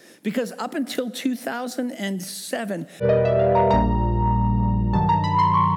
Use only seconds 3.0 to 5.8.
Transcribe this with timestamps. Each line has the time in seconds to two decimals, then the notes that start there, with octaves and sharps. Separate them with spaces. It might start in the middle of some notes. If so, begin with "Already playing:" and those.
Already playing: E2 B2 G3 G4 A#4 B4 D5
3.09 D#5
3.25 E5
3.39 F5
3.55 A#5
3.71 A#1 A#2 G3 A#5
4.93 G2 D#3 F#3 A5
5.09 A#5
5.24 B5
5.39 C6
5.54 C#6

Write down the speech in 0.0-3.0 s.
Because up until 2007,